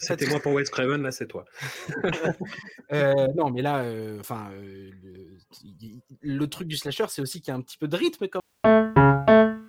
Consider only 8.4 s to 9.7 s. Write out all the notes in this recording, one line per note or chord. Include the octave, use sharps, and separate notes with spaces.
A3
C#3
A3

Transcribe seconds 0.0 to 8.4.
C'était moi pour Wes Craven, là c'est toi. Euh, non, mais là, enfin, euh, le, truc du slasher, c'est aussi qu'il y a un petit peu de rythme quand